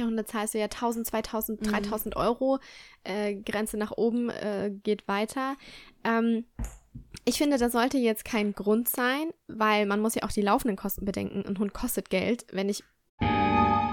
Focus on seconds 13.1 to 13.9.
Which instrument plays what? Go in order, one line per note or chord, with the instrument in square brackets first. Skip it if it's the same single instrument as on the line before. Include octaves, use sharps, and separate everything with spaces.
[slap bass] D2 G2 [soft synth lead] A#3 [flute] G#5 [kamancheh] A5 D#6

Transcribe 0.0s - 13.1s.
Hunde zahlst du ja 1000, 2000, Mhm. 3000 Euro. Äh, Grenze nach oben äh, geht weiter. Ähm, ich finde, das sollte jetzt kein Grund sein, weil man muss ja auch die laufenden Kosten bedenken. Ein Hund kostet Geld. Wenn ich